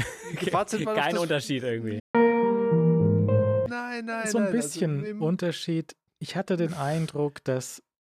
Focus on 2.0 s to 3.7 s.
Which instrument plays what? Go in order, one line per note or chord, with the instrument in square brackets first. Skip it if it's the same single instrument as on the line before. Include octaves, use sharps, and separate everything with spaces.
[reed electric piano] A#3 A#4
G3
E3
G#2
A2 C5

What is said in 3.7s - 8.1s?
Nein, nein, so ein nein. bisschen Also Unterschied. Ich hatte den Eindruck, dass